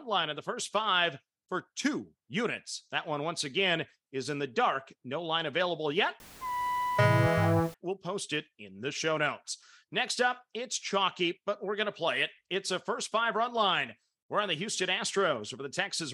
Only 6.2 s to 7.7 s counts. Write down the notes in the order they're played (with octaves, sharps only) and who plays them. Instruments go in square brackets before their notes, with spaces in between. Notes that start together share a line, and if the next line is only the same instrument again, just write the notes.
[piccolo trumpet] B5
[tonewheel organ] A2 C3 [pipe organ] E3 [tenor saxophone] G#3
[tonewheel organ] G#2 G5